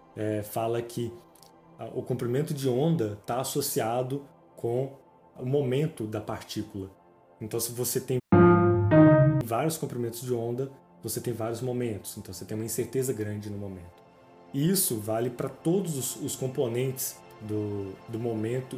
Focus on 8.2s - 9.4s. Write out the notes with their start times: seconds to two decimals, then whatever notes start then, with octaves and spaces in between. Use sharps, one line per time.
8.32 G#2 F3
8.91 D#3 D#4
9.06 C#3
9.21 C#3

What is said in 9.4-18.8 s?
vários comprimentos de onda, você tem vários momentos. Então, você tem uma incerteza grande no momento. E isso vale para todos os, os componentes do, do momento